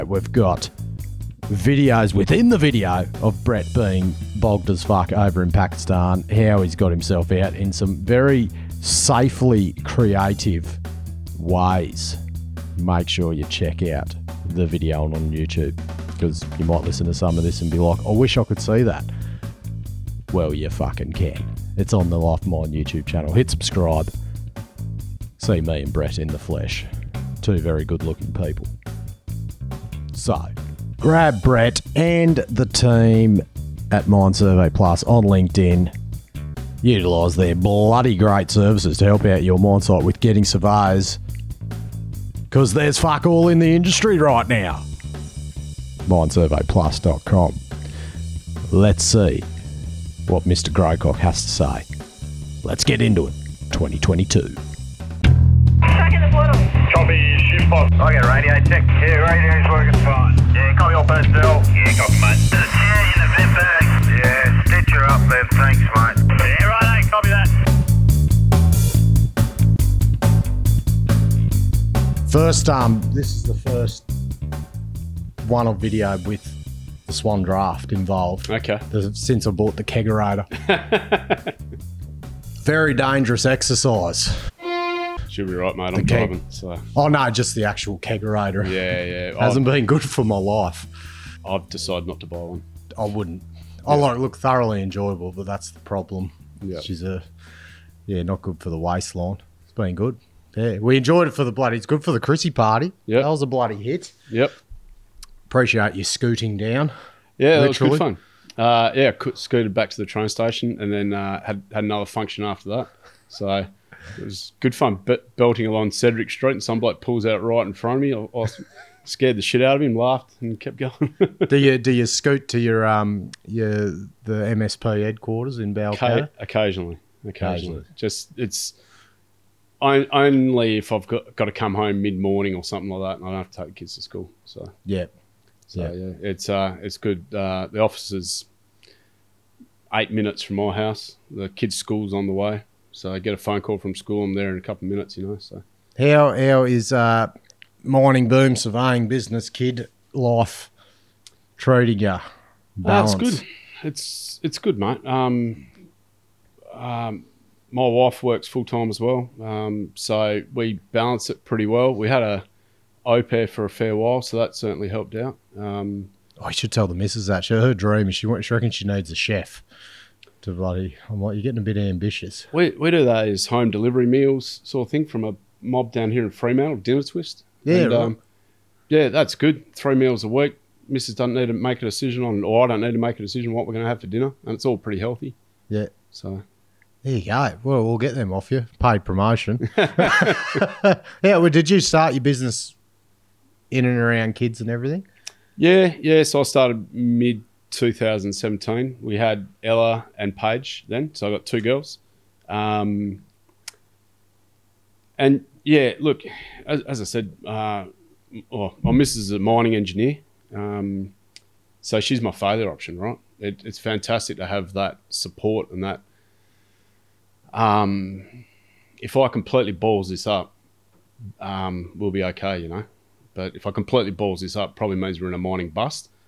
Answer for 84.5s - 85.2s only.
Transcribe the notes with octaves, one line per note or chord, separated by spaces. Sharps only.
F4